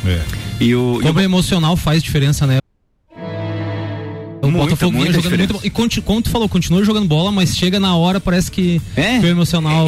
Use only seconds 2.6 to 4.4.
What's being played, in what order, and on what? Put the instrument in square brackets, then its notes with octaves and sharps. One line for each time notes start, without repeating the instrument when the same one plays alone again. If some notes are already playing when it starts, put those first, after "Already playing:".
[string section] G#2 D3 E3 A3 D#4 E4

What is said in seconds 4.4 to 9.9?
O Botafogo jogando diferença. muito E como tu falou, continua jogando bola, mas chega na hora, parece que, é, o emocional.